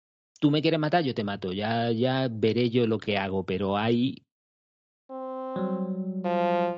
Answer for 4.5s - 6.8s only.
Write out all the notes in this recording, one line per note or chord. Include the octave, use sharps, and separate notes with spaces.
C4
F#3 G3
F3